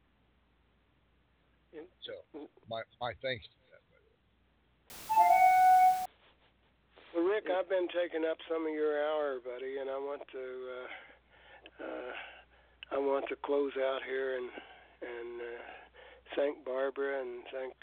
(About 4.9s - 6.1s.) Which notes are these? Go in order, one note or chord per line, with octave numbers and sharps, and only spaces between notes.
A5
F5
F#5